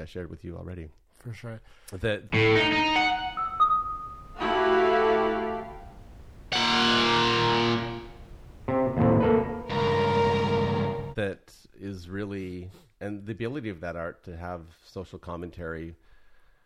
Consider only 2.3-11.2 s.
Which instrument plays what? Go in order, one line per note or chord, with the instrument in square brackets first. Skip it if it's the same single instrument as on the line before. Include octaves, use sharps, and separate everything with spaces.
[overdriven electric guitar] A2
D#4
D#4
F#5
[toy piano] E6
D#6
[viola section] A3 E4 F#4 [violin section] G4 A4 F5
[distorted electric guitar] A#2 F#5
[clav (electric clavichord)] C3
D#2 A2 C3
A#3 A4 B4
[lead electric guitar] C#2 G2 [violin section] A#4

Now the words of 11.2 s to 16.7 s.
that is really and the ability of that art to have social commentary